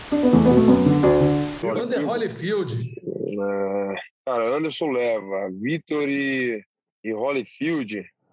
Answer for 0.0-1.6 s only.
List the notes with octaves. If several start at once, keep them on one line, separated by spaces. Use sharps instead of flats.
D4
B3
E2 A3
B3
B2
A3
F#2 B3
D3
D2 D4
D3